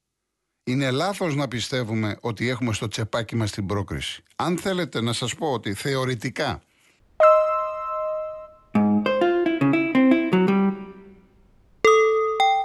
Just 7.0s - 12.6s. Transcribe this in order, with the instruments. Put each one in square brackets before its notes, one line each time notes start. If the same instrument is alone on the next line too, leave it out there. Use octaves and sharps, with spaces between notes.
[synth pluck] D#5 C6 E6
[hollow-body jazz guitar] G#2
C5
F4
E4
C#3
E4
C4
E4
F#3
G3
[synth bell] A4 D#6
G5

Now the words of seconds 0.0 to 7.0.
Είναι λάθος να πιστεύουμε ότι έχουμε στο τσεπάκι μας την πρόκριση. Αν θέλετε να σας πω ότι θεωρητικά,